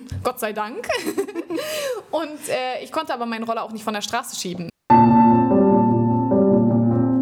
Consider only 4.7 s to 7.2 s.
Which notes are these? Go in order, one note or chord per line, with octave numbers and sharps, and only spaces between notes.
A#2 A5
A#2
C4
G3
A#2
A#2
C4
G3
A#2
A#2
C4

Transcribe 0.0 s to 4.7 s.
Gott sei Dank. Und äh, ich konnte aber meinen Roller auch nicht von der Straße schieben.